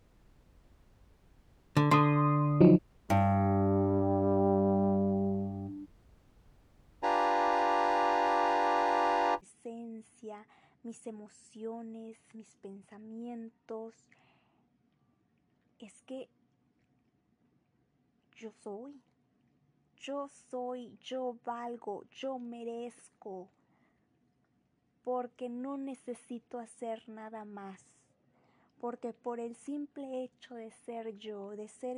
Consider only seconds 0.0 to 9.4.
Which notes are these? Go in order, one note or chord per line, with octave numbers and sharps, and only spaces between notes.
D3
D3 C6 D#6
F3 F#3 D#4
G2 G3
D4 F4 G4 B4 G#5 A#5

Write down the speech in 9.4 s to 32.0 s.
esencia, mis emociones, mis pensamientos. Es que yo soy yo soy, yo valgo, yo merezco, porque no necesito hacer nada más, porque por el simple hecho de ser yo, de ser